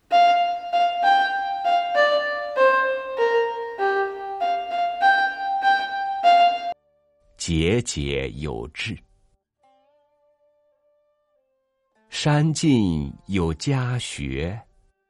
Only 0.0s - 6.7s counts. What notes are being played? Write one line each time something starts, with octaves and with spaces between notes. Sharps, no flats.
F5
F5
G5
F5
D5
C5
A#4
G4
F5
F5
G5
G5
F5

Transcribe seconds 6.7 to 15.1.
节节有致。山近有家学，